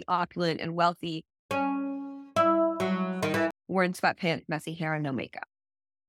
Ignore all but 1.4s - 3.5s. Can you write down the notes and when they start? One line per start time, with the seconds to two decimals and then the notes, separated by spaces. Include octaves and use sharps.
1.51 C#4
2.36 E4
2.80 F#3
3.23 D#3
3.34 E3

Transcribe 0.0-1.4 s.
opulent and wealthy